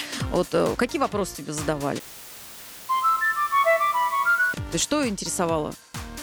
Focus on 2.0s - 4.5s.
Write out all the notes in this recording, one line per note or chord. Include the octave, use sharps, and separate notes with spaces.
C6
E6
A6
D6
C#6
E5
D6
B5
C#6
F6
F#6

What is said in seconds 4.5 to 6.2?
То есть что интересовало?